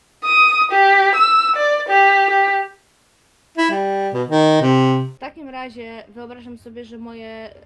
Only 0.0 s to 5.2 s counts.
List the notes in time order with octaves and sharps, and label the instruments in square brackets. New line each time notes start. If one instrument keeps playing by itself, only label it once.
[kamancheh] D#6
G4
E6
D5
G4
G4
[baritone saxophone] E4
G3
B2
D#3
C3